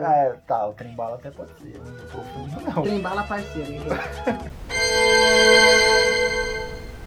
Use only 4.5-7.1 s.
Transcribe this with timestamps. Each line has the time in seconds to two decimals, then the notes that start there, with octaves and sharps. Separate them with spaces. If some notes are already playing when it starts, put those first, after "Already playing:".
4.73 A3 B4 G6 C7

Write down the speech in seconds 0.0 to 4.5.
É, tá, o trembala até pode ser, mas profundo não. Trembala parceiro, hein?